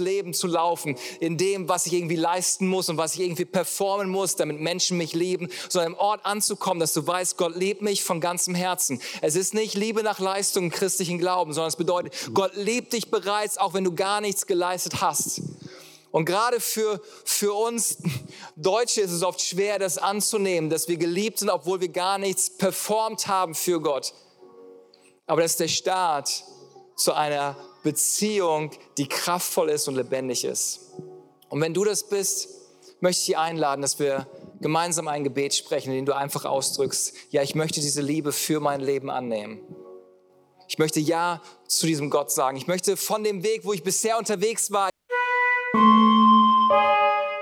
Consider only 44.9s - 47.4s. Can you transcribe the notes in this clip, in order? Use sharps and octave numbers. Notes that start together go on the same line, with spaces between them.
B4
A3 C6 C#6
G#4 D5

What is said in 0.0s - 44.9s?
Leben zu laufen, in dem, was ich irgendwie leisten muss und was ich irgendwie performen muss, damit Menschen mich lieben, sondern im Ort anzukommen, dass du weißt, Gott liebt mich von ganzem Herzen. Es ist nicht Liebe nach Leistung im christlichen Glauben, sondern es bedeutet, Gott liebt dich bereits, auch wenn du gar nichts geleistet hast. Und gerade für, für uns Deutsche ist es oft schwer, das anzunehmen, dass wir geliebt sind, obwohl wir gar nichts performt haben für Gott. Aber das ist der Start zu einer Beziehung, die kraftvoll ist und lebendig ist. Und wenn du das bist, möchte ich dich einladen, dass wir gemeinsam ein Gebet sprechen, in dem du einfach ausdrückst, ja, ich möchte diese Liebe für mein Leben annehmen. Ich möchte Ja zu diesem Gott sagen. Ich möchte von dem Weg, wo ich bisher unterwegs war,